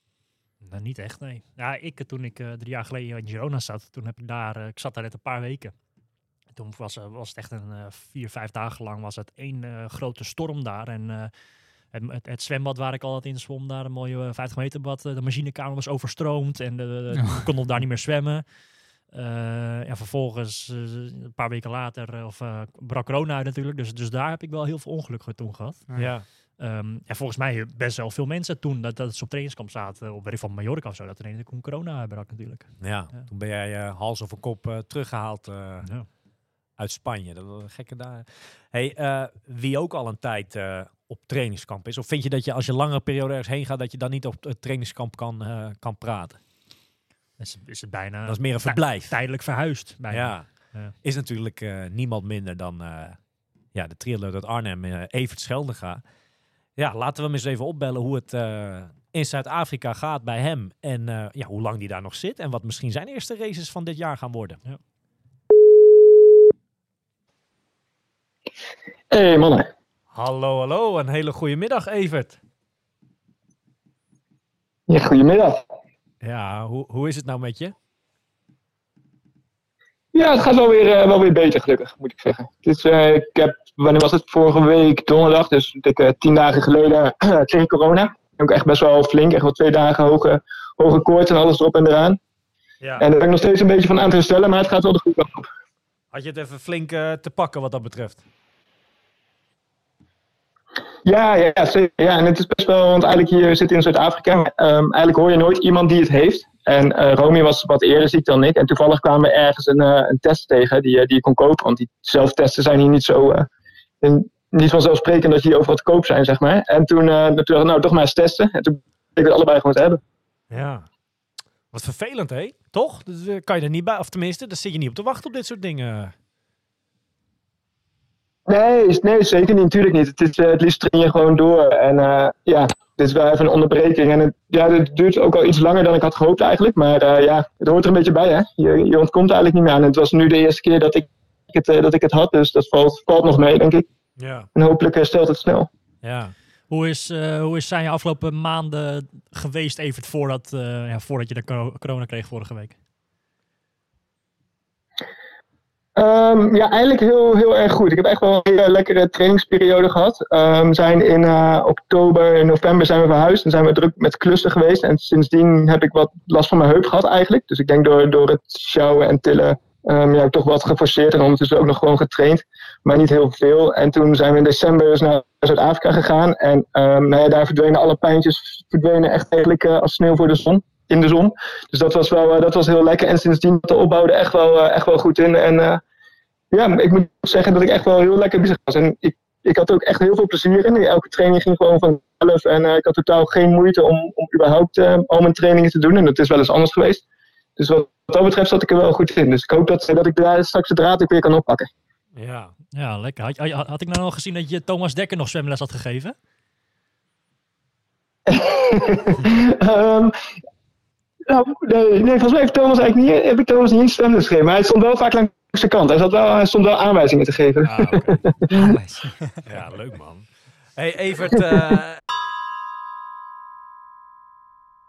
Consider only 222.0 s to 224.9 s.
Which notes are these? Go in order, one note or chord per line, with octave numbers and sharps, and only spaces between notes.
B5 C6 D#6 E6 G#6